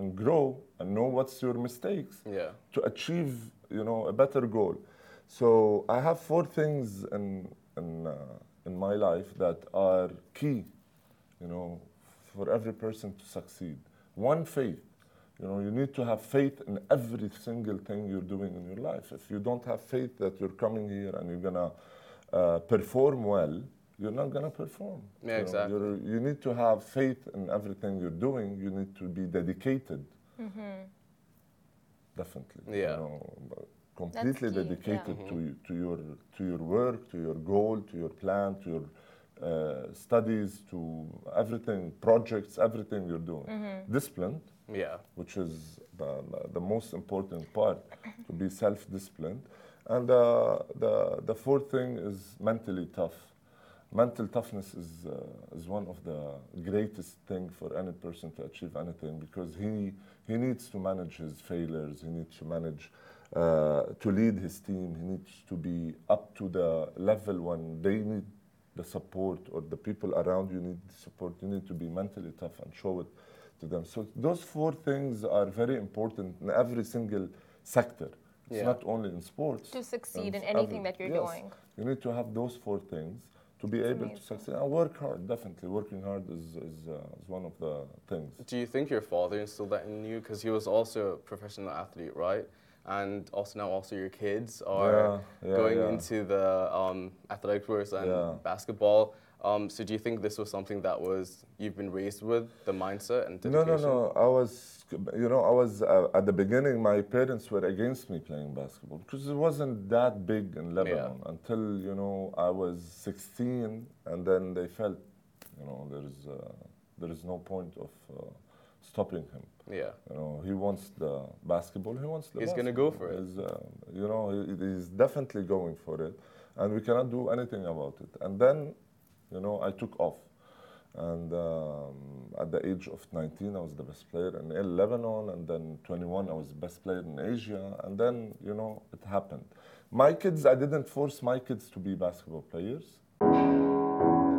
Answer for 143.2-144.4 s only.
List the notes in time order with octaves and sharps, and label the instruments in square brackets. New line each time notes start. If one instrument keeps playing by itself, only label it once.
[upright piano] E2 C#3 E3 G#3
E2 C#3 E3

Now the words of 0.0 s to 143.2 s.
and grow and know what's your mistakes Yeah. to achieve, you know, a better goal. So I have four things in in uh, in my life that are key, you know, for every person to succeed. One, faith. You know, you need to have faith in every single thing you're doing in your life. If you don't have faith that you're coming here and you're gonna uh, perform well, you're not gonna perform. Yeah, You know, exactly. you're- you need to have faith in everything you're doing. You need to be dedicated. Definitely. Yeah. You know, completely key, dedicated yeah. to, you- to your to your work, to your goal, to your plan, to your uh, studies, to everything, projects, everything you're doing. Disciplined, Yeah. which is the, the most important part, to be self-disciplined. And uh, the, the fourth thing is mentally tough. Mental toughness is, uh, is one of the greatest thing for any person to achieve anything because he, he needs to manage his failures, he needs to manage, uh, to lead his team, he needs to be up to the level when they need the support or the people around you need the support, you need to be mentally tough and show it to them. So those four things are very important in every single sector. It's Yeah. not only in sports. To succeed in It's anything that you're yes. doing. You need to have those four things to be able to succeed. And work hard, definitely. Working hard is, is, uh, is one of the things. Do you think your father instilled that in you? Because he was also a professional athlete, right? And also now also your kids are Yeah, yeah, going yeah. into the um, athletic works and Yeah. basketball. Um, so do you think this was something that was you've been raised with the mindset and No, dedication? no, no. no. I was, you know, I was uh, at the beginning. My parents were against me playing basketball because it wasn't that big in Lebanon until you know I was 16, and then they felt, you know, there is uh, there is no point of uh, stopping him. Yeah. You know, he wants the basketball. He wants the. He's gonna go for it. He's, uh, you know, he, he's definitely going for it, and we cannot do anything about it. And then, you know, I took off, and um, at the age of 19, I was the best player in Lebanon, and then 21, I was the best player in Asia, and then, you know, it happened. My kids, I didn't force my kids to be basketball players.